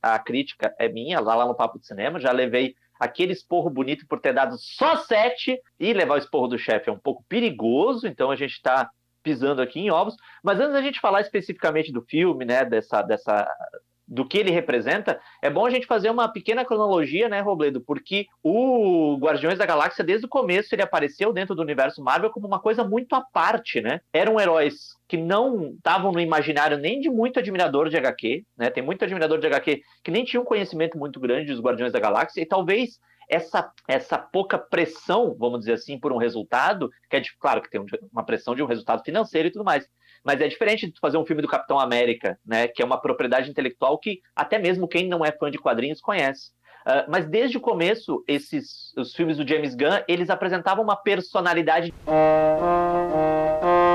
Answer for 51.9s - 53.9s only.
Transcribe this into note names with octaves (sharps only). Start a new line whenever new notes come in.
D#3
F3
D#3
F3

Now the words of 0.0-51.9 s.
a crítica é minha, lá, lá no Papo de Cinema, já levei aquele esporro bonito por ter dado só sete e levar o esporro do chefe é um pouco perigoso, então a gente está pisando aqui em ovos. Mas antes da gente falar especificamente do filme, né, dessa, dessa do que ele representa, é bom a gente fazer uma pequena cronologia, né, Robledo? Porque o Guardiões da Galáxia, desde o começo, ele apareceu dentro do universo Marvel como uma coisa muito à parte, né? Eram heróis que não estavam no imaginário nem de muito admirador de HQ, né? Tem muito admirador de HQ que nem tinha um conhecimento muito grande dos Guardiões da Galáxia, e talvez essa, essa pouca pressão, vamos dizer assim, por um resultado, que é de, claro que tem uma pressão de um resultado financeiro e tudo mais, mas é diferente de fazer um filme do Capitão América, né? Que é uma propriedade intelectual que até mesmo quem não é fã de quadrinhos conhece. Uh, mas desde o começo, esses os filmes do James Gunn, eles apresentavam uma personalidade